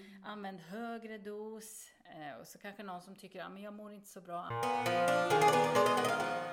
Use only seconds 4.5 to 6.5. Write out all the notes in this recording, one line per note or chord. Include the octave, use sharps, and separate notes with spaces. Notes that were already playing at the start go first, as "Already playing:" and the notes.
Already playing: A#2
B3
F3
D4
D#3 G#4
G#4
D5
B3 B4
D5
G#3 D5
D#5
D#3 F#5
D#5
F5
F3 F#5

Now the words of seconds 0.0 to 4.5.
använd högre dos. Eh, och så kanske någon som tycker, ja men jag mår inte så bra, ja